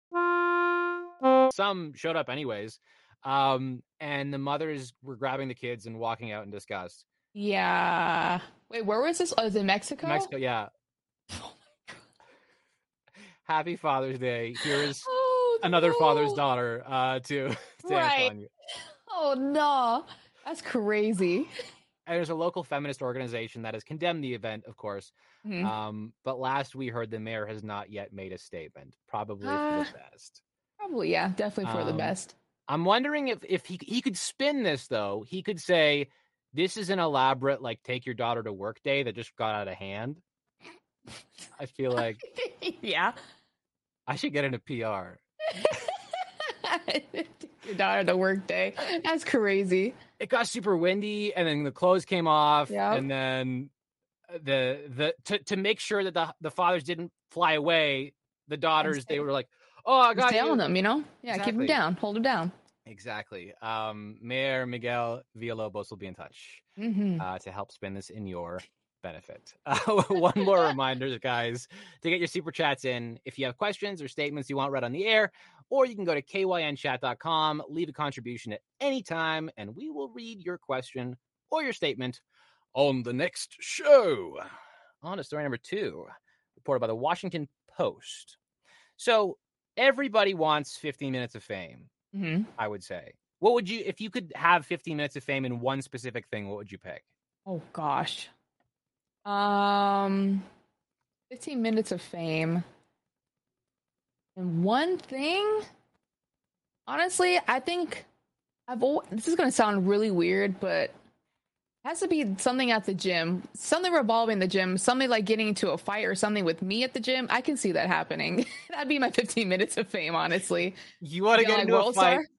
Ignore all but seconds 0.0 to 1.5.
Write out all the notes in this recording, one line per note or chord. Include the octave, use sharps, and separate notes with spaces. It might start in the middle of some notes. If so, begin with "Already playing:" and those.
F4
C4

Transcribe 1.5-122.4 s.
some showed up anyways um and the mothers were grabbing the kids and walking out in disgust Yeah. Wait, where was this? Oh, is it Mexico? mexico yeah Oh my God. happy father's day here's Oh, another father's daughter uh to dance Right. on you Oh, no. That's crazy. and there's a local feminist organization that has condemned the event of course Mhm. um but last we heard the mayor has not yet made a statement probably for Ah. the best Probably, yeah. Definitely for the Um, best. I'm wondering if if he he could spin this though. He could say this is an elaborate like take your daughter to work day that just got out of hand. I feel like yeah. I should get into PR. Your daughter to work day. That's crazy. It got super windy and then the clothes came off Yep. and then uh, the the to to make sure that the the fathers didn't fly away, the daughters they were like, "Oh, I got Stay you." on them, you know? Yeah, keep them down. Hold them down. Exactly. Um Mayor Miguel Villalobos will be in touch. Mm-hmm. uh, to help spin this in your benefit. Uh, one more reminder, guys, to get your super chats in. If you have questions or statements you want read on the air, or you can go to kynchat.com, leave a contribution at any time, and we will read your question or your statement on the next show. On to story number two, reported by the Washington Post. So everybody wants 15 minutes of fame. Mm-hmm. I would say. What would you, if you could have 15 minutes of fame in one specific thing, what would you pick? Oh gosh. Um 15 minutes of fame. And one thing? Honestly, I think I've al- this is going to sound really weird, but it has to be something at the gym, something revolving the gym, something like getting into a fight or something with me at the gym. I can see that happening. That'd be my 15 minutes of fame, honestly. You want to get like into a fight. Star?